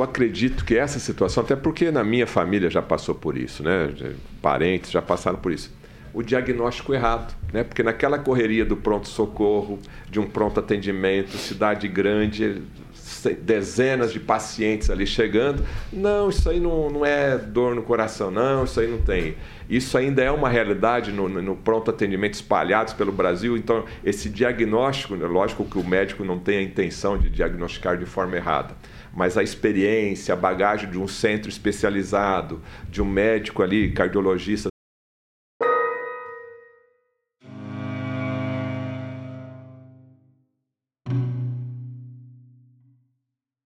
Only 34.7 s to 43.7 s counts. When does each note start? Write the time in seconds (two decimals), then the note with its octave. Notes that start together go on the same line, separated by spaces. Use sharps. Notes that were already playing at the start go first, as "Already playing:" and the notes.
35.61 A#4 B4 D#6 A#6
37.45 G#2 C3
41.06 B2 C#4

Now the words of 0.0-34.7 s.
acredito que essa situação, até porque na minha família já passou por isso, né? Parentes já passaram por isso o diagnóstico errado, né? Porque naquela correria do pronto socorro, de um pronto atendimento, cidade grande, dezenas de pacientes ali chegando, não, isso aí não, não é dor no coração, não, isso aí não tem. Isso ainda é uma realidade no, no pronto atendimento espalhados pelo Brasil. Então, esse diagnóstico, né? lógico que o médico não tem a intenção de diagnosticar de forma errada mas a experiência, a bagagem de um centro especializado, de um médico ali, cardiologista,